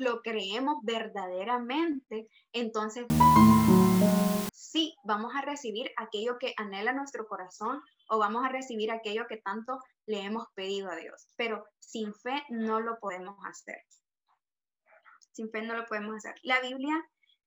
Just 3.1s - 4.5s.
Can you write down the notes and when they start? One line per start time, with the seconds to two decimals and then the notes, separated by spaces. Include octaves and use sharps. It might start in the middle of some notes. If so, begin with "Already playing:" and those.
Already playing: D#2
3.20 B5
3.36 A2 C6
3.68 F#3
4.01 G#3